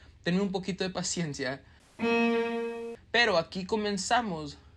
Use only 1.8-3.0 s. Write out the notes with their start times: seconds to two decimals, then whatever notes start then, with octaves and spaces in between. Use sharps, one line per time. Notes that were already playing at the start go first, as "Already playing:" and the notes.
2.01 A#3